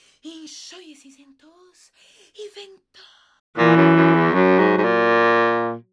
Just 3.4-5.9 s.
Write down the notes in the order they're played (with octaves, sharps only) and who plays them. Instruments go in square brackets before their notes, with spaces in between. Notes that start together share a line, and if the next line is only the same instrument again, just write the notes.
[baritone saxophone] A#2 [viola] E3
[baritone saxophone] F#2
F#2
E2
[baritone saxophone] F#2 [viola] F#3
[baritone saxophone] G#2
G#2
A#2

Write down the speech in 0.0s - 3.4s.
inchou e acinzentou-se e ventou.